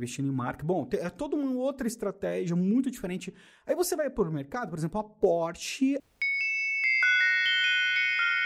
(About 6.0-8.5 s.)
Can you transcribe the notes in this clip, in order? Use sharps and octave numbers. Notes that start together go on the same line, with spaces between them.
C#7
E7
C7
F#6
A#6
G7
D#7
C#7
F6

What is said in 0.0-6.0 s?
investindo em marca. Bom, é toda uma outra estratégia muito diferente. Aí você vai para o mercado, por exemplo, a Porsche